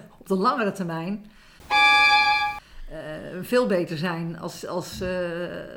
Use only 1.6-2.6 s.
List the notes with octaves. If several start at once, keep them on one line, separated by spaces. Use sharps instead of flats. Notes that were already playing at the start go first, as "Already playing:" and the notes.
G#5 D6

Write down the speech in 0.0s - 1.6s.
op de langere termijn